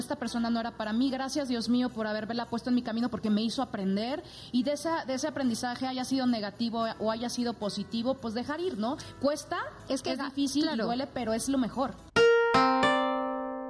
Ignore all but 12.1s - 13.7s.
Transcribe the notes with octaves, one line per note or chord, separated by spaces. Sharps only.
A#4
C4
D5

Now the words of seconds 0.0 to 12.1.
esta persona no era para mí, gracias Dios mío por haberla puesto en mi camino porque me hizo aprender y de, esa, de ese aprendizaje haya sido negativo o haya sido positivo, pues dejar ir, ¿no? Cuesta, Es que es difícil claro. y duele, pero es lo mejor.